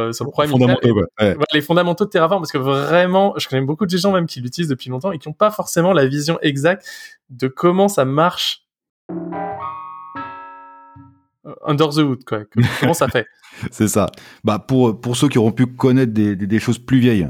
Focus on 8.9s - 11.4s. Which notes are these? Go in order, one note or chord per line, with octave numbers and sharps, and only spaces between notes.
F3 D4 E4 F#4
G#4 D5 D#5 F5 G5 B5
A#5 C#6 D#6
C#4 A#5 E6 G#6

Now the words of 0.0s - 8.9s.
sur le problème. Fondamentaux, ouais. Ouais. Les fondamentaux de Terraform, parce que vraiment, je connais beaucoup de gens même qui l'utilisent depuis longtemps et qui n'ont pas forcément la vision exacte de comment ça marche